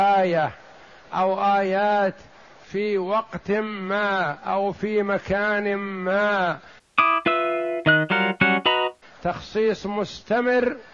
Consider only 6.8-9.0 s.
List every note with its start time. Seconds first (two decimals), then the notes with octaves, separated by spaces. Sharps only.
6.98 E4 D6 D#6
7.26 F4 B4 E5 E6
7.86 D#3 D#5 F#6
8.10 F#3 G3 F4 A#4 F#5
8.41 F#3 G3 C#4 F#4 F#5
8.66 F#4 B4 D#5 A#5 B5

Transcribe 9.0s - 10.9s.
تخصيص مستمر